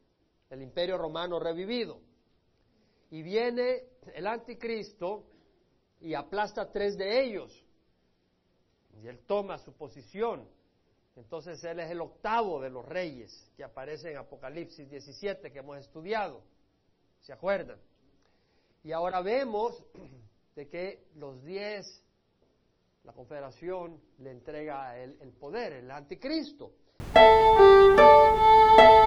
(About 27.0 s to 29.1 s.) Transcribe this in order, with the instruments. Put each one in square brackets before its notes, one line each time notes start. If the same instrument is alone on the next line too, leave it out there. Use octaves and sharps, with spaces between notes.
[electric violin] A4 [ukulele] E5
[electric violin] G4
[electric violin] A4 [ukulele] D5
[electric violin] A4
[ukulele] E5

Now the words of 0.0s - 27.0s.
el imperio romano revivido. Y viene el anticristo y aplasta tres de ellos. Y él toma su posición. Entonces él es el octavo de los reyes que aparece en Apocalipsis 17 que hemos estudiado. ¿Se acuerdan? Y ahora vemos de que los diez la confederación le entrega él el poder, el anticristo.